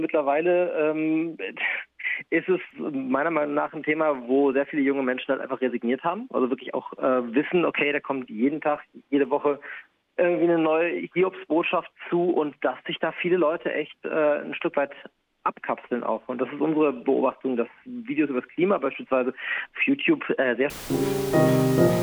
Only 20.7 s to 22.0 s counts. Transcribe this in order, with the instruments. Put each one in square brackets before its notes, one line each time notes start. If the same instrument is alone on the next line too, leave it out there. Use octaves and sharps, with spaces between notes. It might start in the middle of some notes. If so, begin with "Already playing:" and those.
[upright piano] C#3 G3
C3 D#3 G3 D#5
A#2 F3 D#5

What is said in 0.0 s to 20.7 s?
mittlerweile ähm, ist es meiner Meinung nach ein Thema, wo sehr viele junge Menschen halt einfach resigniert haben. Also wirklich auch äh, wissen, okay, da kommt jeden Tag, jede Woche irgendwie eine neue Hiobsbotschaft zu und dass sich da viele Leute echt äh, ein Stück weit abkapseln auch. Und das ist unsere Beobachtung, dass Videos über das Klima beispielsweise auf YouTube äh, sehr